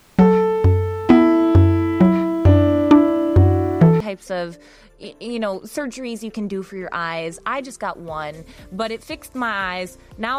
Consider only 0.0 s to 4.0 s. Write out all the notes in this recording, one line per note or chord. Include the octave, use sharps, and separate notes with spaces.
F#3 A4
F#2
B3 E4
F#2
F#3 E4
F#2 D4
D4 E4
F#2 F#4
E3 A4